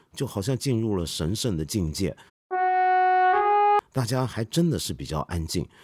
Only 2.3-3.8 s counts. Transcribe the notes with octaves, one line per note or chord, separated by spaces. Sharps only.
F#4
G#4